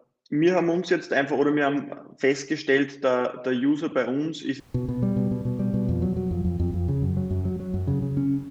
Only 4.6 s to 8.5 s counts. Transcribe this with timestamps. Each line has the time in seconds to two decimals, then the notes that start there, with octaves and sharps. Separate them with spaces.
4.74 B2
4.89 B2
5.03 G3
5.16 B2
5.31 B2
5.45 B2
5.59 G3
5.74 B2
5.89 F2
6.02 F#3
6.16 F#3
6.31 F2
6.45 F2
6.60 F2
6.74 F2
6.88 C#3
7.02 F#2
7.17 F#3
7.31 F#2
7.45 F#3
7.60 F#3
7.74 F#2
7.87 C#3
8.02 C#3
8.17 C#4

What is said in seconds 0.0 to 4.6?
wir haben uns jetzt einfach, oder wir haben festgestellt, der, der User bei uns ist